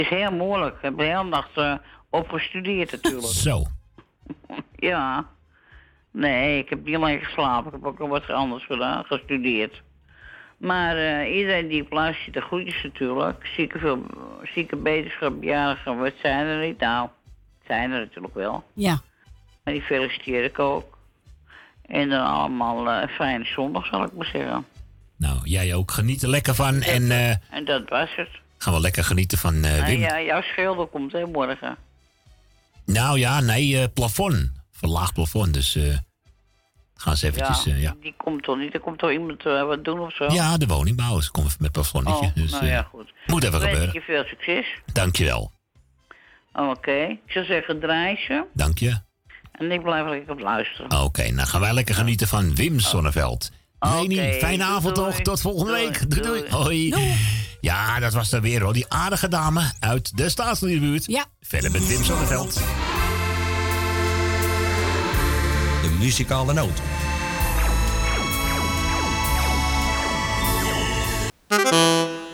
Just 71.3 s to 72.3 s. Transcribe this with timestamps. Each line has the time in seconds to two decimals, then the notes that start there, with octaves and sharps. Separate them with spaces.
71.51 G#3
71.58 G4
71.65 C4
71.71 E3